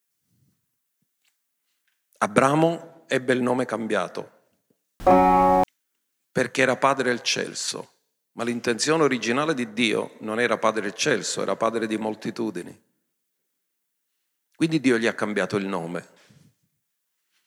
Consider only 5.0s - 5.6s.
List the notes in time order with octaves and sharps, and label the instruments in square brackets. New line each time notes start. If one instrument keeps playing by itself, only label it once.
[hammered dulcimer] F#3 C#4 F#4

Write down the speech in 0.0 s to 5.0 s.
Abramo ebbe il nome cambiato